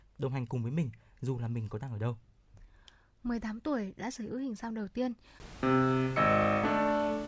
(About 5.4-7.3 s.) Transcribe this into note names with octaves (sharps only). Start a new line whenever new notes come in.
C3
G#1 D#5 E6 C#7
A3 D4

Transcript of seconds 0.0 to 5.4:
đồng hành cùng với mình dù là mình có đang ở đâu. 18 tuổi đã sở hữu hình xăm đầu tiên.